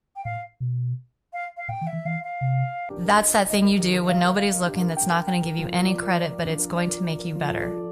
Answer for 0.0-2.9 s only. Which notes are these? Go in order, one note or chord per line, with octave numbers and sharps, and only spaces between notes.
G5
A2 F5
B2
F5
F5
A2 G5
E3
E5
E3
E3 F5
F5
C3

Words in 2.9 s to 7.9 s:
That's that thing you do when nobody's looking that's not going to give you any credit, but it's going to make you better.